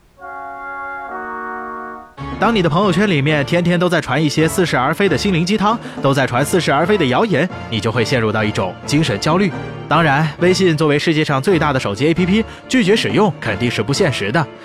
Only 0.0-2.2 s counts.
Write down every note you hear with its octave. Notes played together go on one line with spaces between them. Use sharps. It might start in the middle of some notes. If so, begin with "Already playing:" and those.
C#4 F#4 C#5 F5
A#3 D#4 F#4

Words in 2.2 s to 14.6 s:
当你的朋友圈里面天天都在传一些似是而非的心灵鸡汤，都在传似是而非的谣言，你就会陷入到一种精神焦虑。当然，微信作为世界上最大的手机 APP，拒绝使用肯定是不现实的。